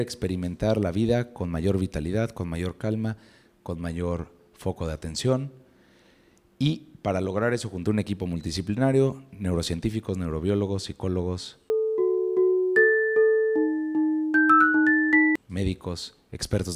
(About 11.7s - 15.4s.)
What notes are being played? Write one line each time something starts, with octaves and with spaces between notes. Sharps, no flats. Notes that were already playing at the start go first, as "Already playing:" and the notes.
Already playing: A4
F#4
F#4
A4 A6
A4
D#4
D#4
D#4 G6
E6
F#6
D#4
A6
D#4 B6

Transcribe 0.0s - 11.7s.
experimentar la vida con mayor vitalidad, con mayor calma, con mayor foco de atención. Y para lograr eso junto a un equipo multidisciplinario, neurocientíficos, neurobiólogos, psicólogos,